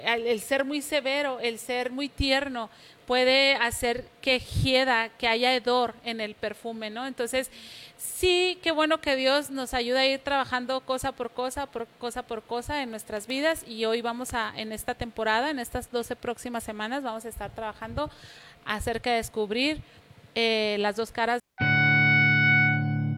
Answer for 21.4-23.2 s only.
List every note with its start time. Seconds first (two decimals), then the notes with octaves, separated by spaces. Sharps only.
21.61 A2 D3 F#5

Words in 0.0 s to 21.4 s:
el ser muy severo, el ser muy tierno, puede hacer que hieda, que haya hedor en el perfume, ¿no? Entonces, sí, qué bueno que Dios nos ayuda a ir trabajando cosa por cosa, por cosa por cosa en nuestras vidas y hoy vamos a, en esta temporada, en estas 12 próximas semanas, vamos a estar trabajando acerca de descubrir eh, las dos caras